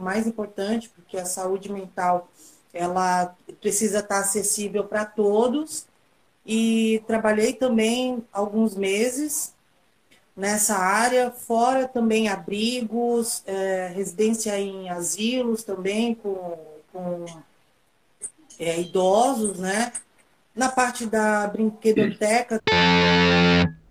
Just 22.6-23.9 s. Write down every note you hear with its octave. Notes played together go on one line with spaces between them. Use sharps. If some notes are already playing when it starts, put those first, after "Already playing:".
F2 A4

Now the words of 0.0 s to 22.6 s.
o mais importante, porque a saúde mental ela precisa estar acessível para todos. E trabalhei também alguns meses nessa área, fora também abrigos, é, residência em asilos também com, com é, idosos, né? Na parte da brinquedoteca